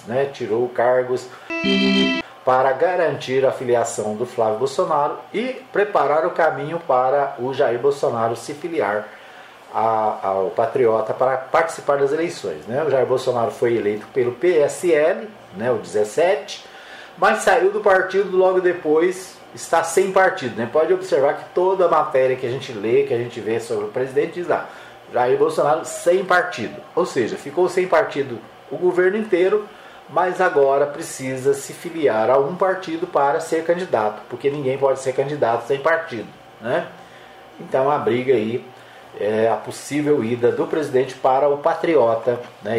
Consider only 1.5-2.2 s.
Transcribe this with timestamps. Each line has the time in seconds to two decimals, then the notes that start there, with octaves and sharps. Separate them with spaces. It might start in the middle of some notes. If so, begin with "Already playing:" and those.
Already playing: E4
1.64 G3 C4 G4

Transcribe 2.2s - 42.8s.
para garantir a filiação do Flávio Bolsonaro e preparar o caminho para o Jair Bolsonaro se filiar a, ao Patriota para participar das eleições. Né? O Jair Bolsonaro foi eleito pelo PSL, né, o 17, mas saiu do partido logo depois, está sem partido. Né? Pode observar que toda a matéria que a gente lê, que a gente vê sobre o presidente, diz lá, Jair Bolsonaro sem partido. Ou seja, ficou sem partido o governo inteiro mas agora precisa se filiar a um partido para ser candidato, porque ninguém pode ser candidato sem partido. Né? Então a briga aí é a possível ida do presidente para o Patriota, né,